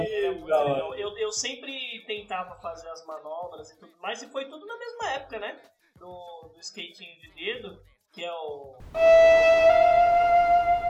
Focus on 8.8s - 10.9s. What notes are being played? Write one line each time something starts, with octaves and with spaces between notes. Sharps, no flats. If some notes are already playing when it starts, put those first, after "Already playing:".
E5
F5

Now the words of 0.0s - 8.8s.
crer, era muito galera. legal. Eu, eu sempre tentava fazer as manobras e tudo mais, e foi tudo na mesma época, né? Do, do skatinho de dedo, que é o